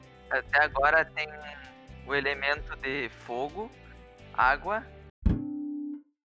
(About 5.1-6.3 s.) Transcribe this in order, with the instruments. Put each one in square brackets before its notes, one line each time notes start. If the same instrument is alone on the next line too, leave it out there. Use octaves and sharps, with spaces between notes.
[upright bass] C4 D4